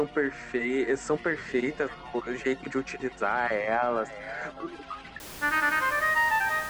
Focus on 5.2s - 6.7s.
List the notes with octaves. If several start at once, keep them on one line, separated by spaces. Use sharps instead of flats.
D4
D#4
D4
D#4
C5
D5
D#5
A#5
A5
G5
D#5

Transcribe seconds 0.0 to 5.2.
perfe são perfeitas, o jeito de utilizar elas. A